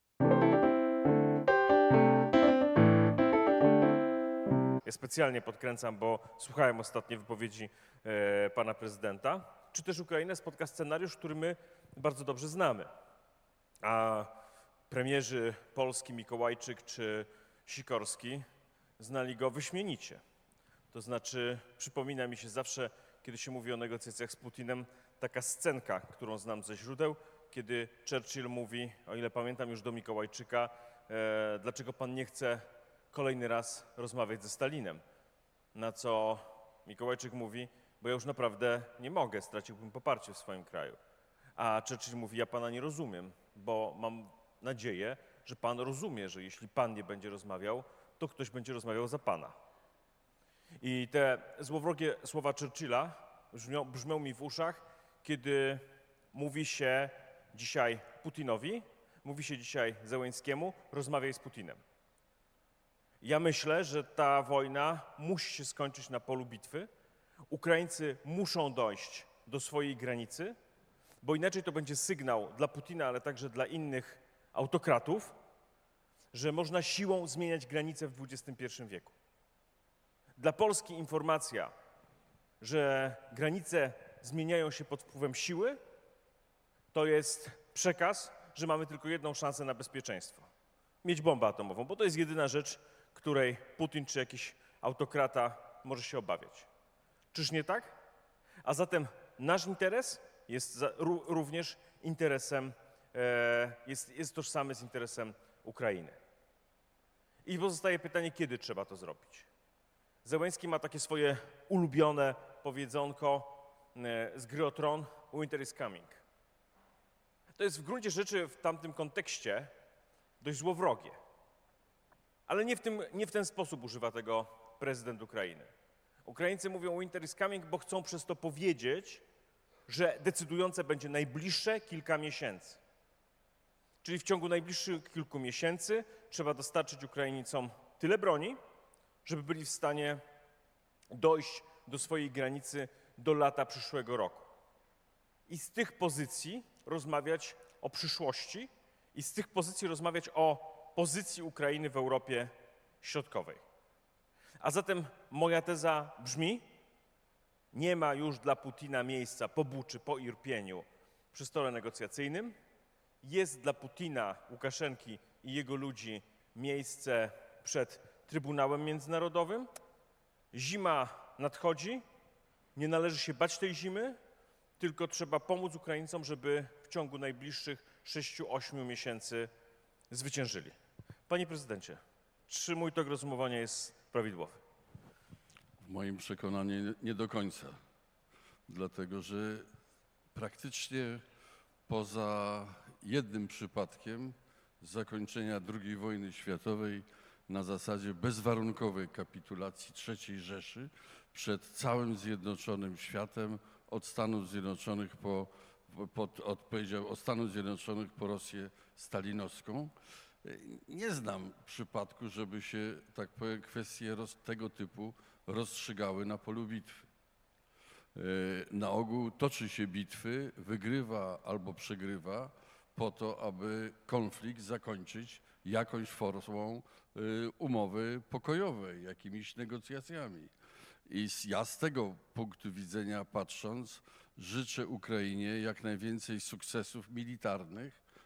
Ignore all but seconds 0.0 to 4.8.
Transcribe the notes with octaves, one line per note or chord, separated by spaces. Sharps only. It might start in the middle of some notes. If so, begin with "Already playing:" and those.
C3 E3 A3 D4 G4
G4 C5
E4 A4
D4 G4
C4 E4
D3 A3
G4 C5
D4 G4
C3 A3
C4 E4
D4
C4
D4
A2 E3 A3
C4 E4
E4 A4
D4 G4
D3 A3 D4 G4
C4 E4
C3 G3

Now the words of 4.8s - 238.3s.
Ja specjalnie podkręcam, bo słuchałem ostatnie wypowiedzi e, pana prezydenta. Czy też Ukrainę spotka scenariusz, który my bardzo dobrze znamy. A premierzy Polski, Mikołajczyk czy Sikorski znali go wyśmienicie. To znaczy, przypomina mi się zawsze, kiedy się mówi o negocjacjach z Putinem, taka scenka, którą znam ze źródeł, kiedy Churchill mówi, o ile pamiętam już do Mikołajczyka, e, dlaczego pan nie chce kolejny raz rozmawiać ze Stalinem. Na co Mikołajczyk mówi, bo ja już naprawdę nie mogę, straciłbym poparcie w swoim kraju. A Churchill mówi, ja pana nie rozumiem, bo mam nadzieję, że pan rozumie, że jeśli pan nie będzie rozmawiał, to ktoś będzie rozmawiał za pana. I te złowrogie słowa Churchilla brzmią, brzmią mi w uszach, kiedy mówi się dzisiaj Putinowi, mówi się dzisiaj Zełęńskiemu, rozmawiaj z Putinem. Ja myślę, że ta wojna musi się skończyć na polu bitwy. Ukraińcy muszą dojść do swojej granicy, bo inaczej to będzie sygnał dla Putina, ale także dla innych autokratów, że można siłą zmieniać granice w XXI wieku. Dla Polski informacja, że granice zmieniają się pod wpływem siły, to jest przekaz, że mamy tylko jedną szansę na bezpieczeństwo mieć bombę atomową, bo to jest jedyna rzecz, której Putin czy jakiś autokrata może się obawiać. Czyż nie tak? A zatem nasz interes jest również interesem, e, jest, jest tożsamy z interesem Ukrainy. I pozostaje pytanie, kiedy trzeba to zrobić. Zełęński ma takie swoje ulubione powiedzonko e, z gry o tron Winter is coming. To jest w gruncie rzeczy w tamtym kontekście dość złowrogie. Ale nie w, tym, nie w ten sposób używa tego prezydent Ukrainy. Ukraińcy mówią winter is coming, bo chcą przez to powiedzieć, że decydujące będzie najbliższe kilka miesięcy. Czyli w ciągu najbliższych kilku miesięcy trzeba dostarczyć Ukraińcom tyle broni, żeby byli w stanie dojść do swojej granicy do lata przyszłego roku. I z tych pozycji rozmawiać o przyszłości i z tych pozycji rozmawiać o pozycji Ukrainy w Europie Środkowej. A zatem moja teza brzmi: nie ma już dla Putina miejsca po Buczy, po Irpieniu przy stole negocjacyjnym. Jest dla Putina, Łukaszenki i jego ludzi miejsce przed Trybunałem Międzynarodowym. Zima nadchodzi, nie należy się bać tej zimy, tylko trzeba pomóc Ukraińcom, żeby w ciągu najbliższych 6-8 miesięcy zwyciężyli. Panie prezydencie, czy mój tok rozumowania jest prawidłowy? W moim przekonaniu nie do końca. Dlatego, że praktycznie poza jednym przypadkiem zakończenia II wojny światowej na zasadzie bezwarunkowej kapitulacji III Rzeszy przed całym zjednoczonym światem od Stanów Zjednoczonych po, odpowiedział od Stanów Zjednoczonych po Rosję stalinowską. Nie znam przypadku, żeby się, tak powiem, kwestie roz, tego typu rozstrzygały na polu bitwy. na ogół toczy się bitwy, wygrywa albo przegrywa po to, aby konflikt zakończyć jakąś formą y, umowy pokojowej, jakimiś negocjacjami. I ja z tego punktu widzenia patrząc, życzę Ukrainie jak najwięcej sukcesów militarnych,